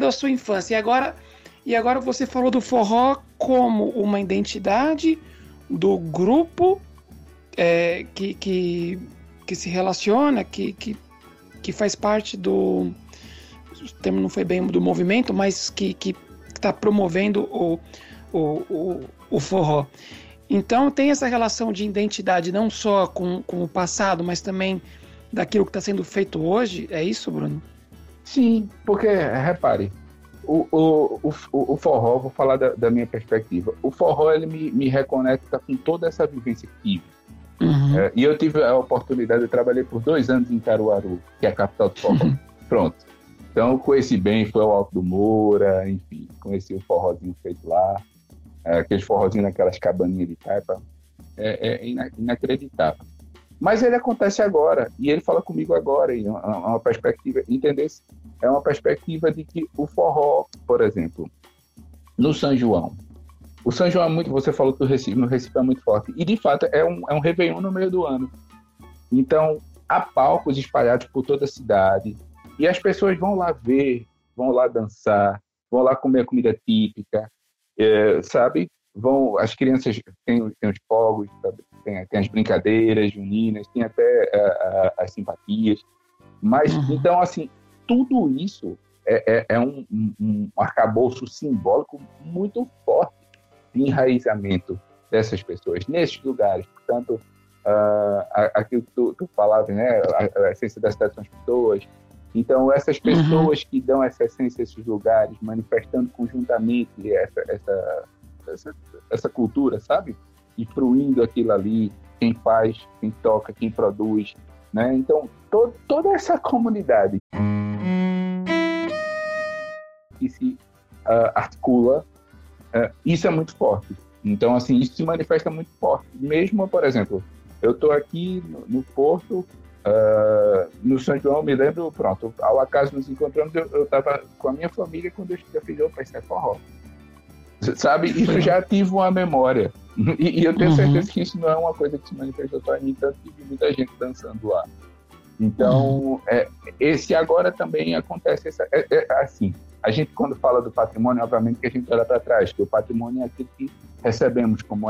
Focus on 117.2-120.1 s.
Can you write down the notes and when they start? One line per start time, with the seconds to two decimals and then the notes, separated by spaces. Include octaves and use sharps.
117.33 G#2
117.81 F#3
118.47 E4
118.91 D#5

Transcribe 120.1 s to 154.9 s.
que se uh, articula, uh, isso é muito forte. Então, assim, isso se manifesta muito forte. Mesmo, por exemplo, eu estou aqui no, no Porto, Uh, no São João, me lembro, pronto, ao acaso nos encontramos, eu estava com a minha família quando eu já fiz, opa, isso é forró. Sabe, isso já ativa uma memória. E, e eu tenho uhum. certeza que isso não é uma coisa que se manifestou só em mim, tanto que vi muita gente dançando lá. Então, uhum. é, esse agora também acontece essa, é, é, assim. A gente, quando fala do patrimônio, obviamente que a gente olha para trás, que o patrimônio é aquilo que recebemos como